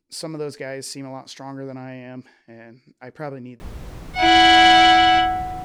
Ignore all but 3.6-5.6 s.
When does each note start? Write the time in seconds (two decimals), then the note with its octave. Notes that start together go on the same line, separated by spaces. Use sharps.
4.16 E4 F#5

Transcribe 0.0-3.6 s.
Some of those guys seem a lot stronger than I am, and I probably need